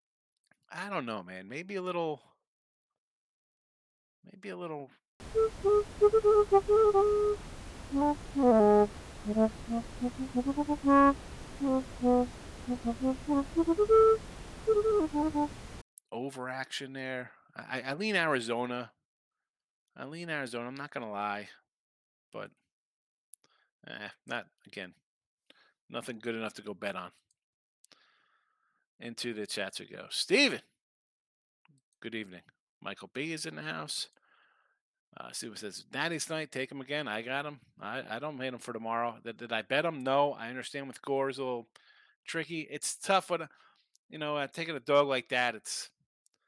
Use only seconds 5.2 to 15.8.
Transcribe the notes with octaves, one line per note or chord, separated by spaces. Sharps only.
A4
G4
G#4
G#4
A4
G#4
A4
G#4
G4
G#4
A4
G#4
G4
G#4
C#4
D4
C#4
B3
A3
G#3
G#3
A3
A#3
B3
C4
B3
C#4
D4
D4
C#4
C#4
C4
B3
B3
A#3
C4
D4
C#4
E4
E4
G#4
A4
A4
G#4
A4
G#4
D#4
D4
D#4
D4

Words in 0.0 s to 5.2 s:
I don't know, man. Maybe a little, maybe a little